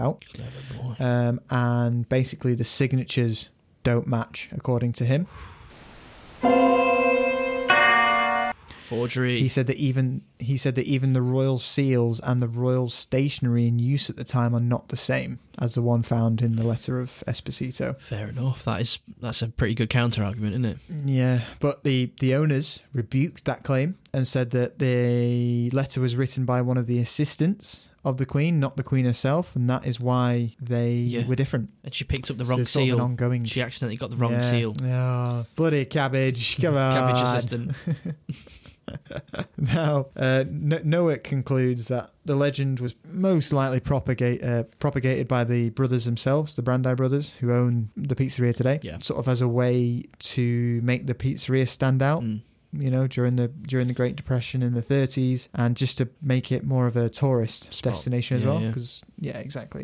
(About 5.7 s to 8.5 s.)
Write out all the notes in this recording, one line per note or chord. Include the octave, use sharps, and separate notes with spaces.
B3 C4 C5 F5
A#3 F#4 D5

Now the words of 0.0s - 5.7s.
out, clever boy um, and basically the signatures don't match according to him.